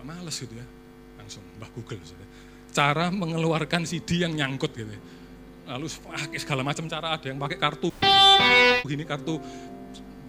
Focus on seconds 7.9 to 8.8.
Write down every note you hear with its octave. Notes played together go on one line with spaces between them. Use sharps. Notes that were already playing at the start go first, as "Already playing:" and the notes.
G4
B3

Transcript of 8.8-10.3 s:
gini, kartu